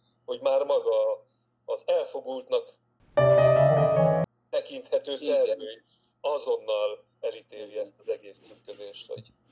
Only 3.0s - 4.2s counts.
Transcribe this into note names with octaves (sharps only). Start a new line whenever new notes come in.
C3 D5
C3 D#5
C#3 E5
D#3
D3 D#5
E3 C#5